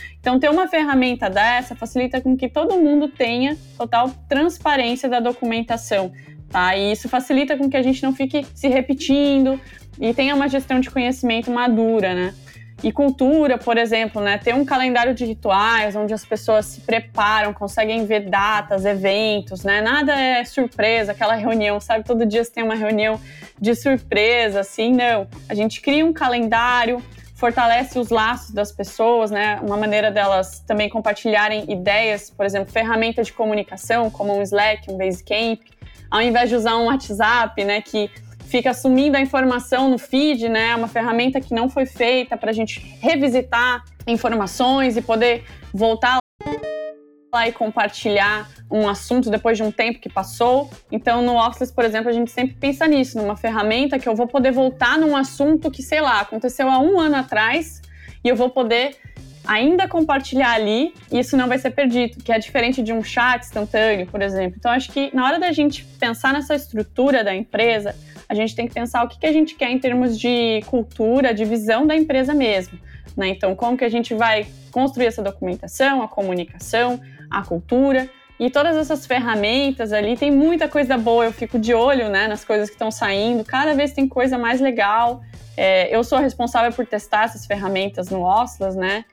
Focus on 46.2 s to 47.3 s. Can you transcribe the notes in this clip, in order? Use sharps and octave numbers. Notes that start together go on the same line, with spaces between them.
G#4
D4
A4
G#4
D#5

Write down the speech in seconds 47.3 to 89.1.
lá e compartilhar um assunto depois de um tempo que passou. Então, no Office, por exemplo, a gente sempre pensa nisso, numa ferramenta que eu vou poder voltar num assunto que, sei lá, aconteceu há um ano atrás e eu vou poder ainda compartilhar ali e isso não vai ser perdido, que é diferente de um chat instantâneo, por exemplo. Então, acho que na hora da gente pensar nessa estrutura da empresa, a gente tem que pensar o que, que a gente quer em termos de cultura, de visão da empresa mesmo. Né? Então, como que a gente vai construir essa documentação, a comunicação, a cultura e todas essas ferramentas ali, tem muita coisa boa, eu fico de olho né, nas coisas que estão saindo, cada vez tem coisa mais legal. É, eu sou responsável por testar essas ferramentas no Oslas, né?